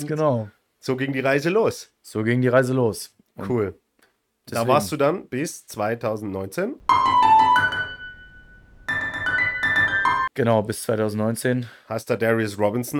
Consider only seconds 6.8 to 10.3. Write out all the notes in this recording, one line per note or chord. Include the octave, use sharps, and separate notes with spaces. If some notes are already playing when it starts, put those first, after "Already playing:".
C6
B5
A5
B5
F#6
F#6
A6
A6
A6
F#6
B6
A6
A6
G6
C6